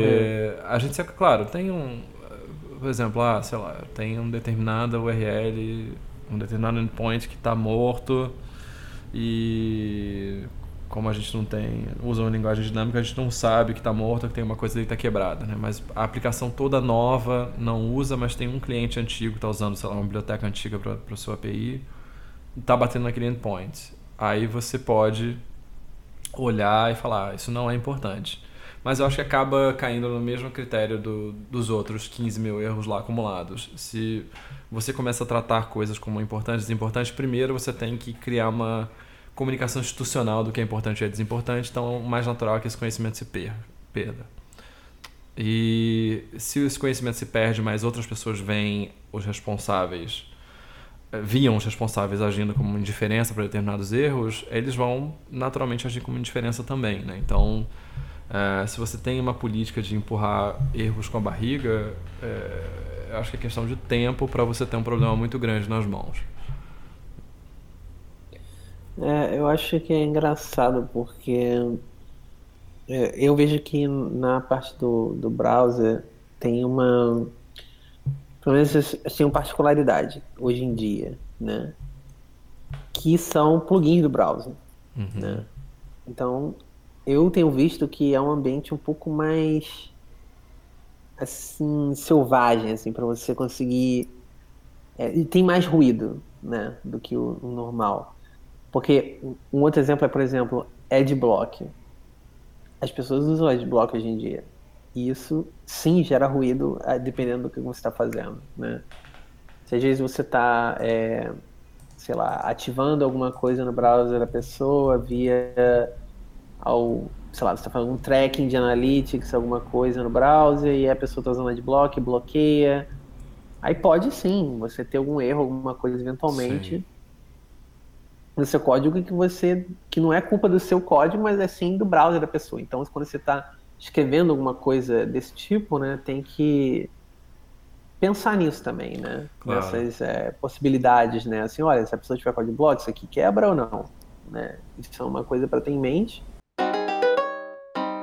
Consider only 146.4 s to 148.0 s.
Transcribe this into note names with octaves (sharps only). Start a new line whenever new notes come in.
G3 C4 D#4 F#4
G#4
G4
B4
C#5
G3 C4 D#4